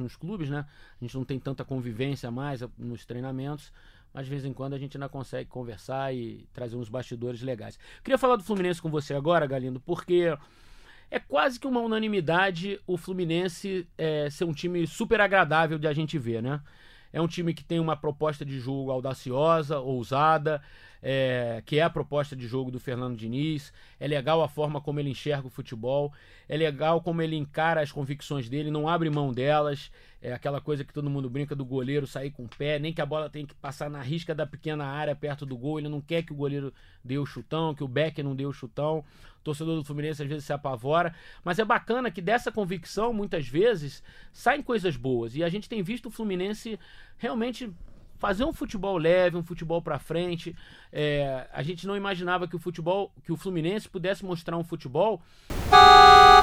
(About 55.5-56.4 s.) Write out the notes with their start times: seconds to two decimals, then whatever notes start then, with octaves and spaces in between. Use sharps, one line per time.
55.72 G4 G#4 F#5 G#5